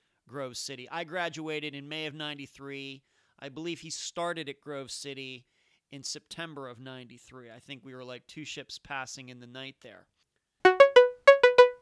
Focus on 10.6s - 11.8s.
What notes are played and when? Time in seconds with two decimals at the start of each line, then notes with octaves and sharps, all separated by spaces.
10.65 F#4
10.80 C#5
10.96 B4
11.27 C#5
11.43 B4
11.58 B4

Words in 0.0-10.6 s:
Grove City. I graduated in May of 93. I believe he started at Grove City in September of 93. I think we were like two ships passing in the night there.